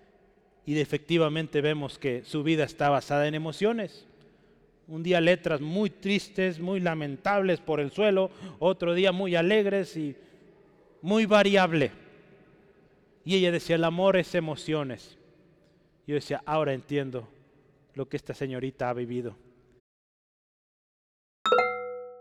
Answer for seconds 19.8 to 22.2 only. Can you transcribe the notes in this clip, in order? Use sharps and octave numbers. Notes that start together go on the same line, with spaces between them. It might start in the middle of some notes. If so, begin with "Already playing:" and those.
E6
B4
F#5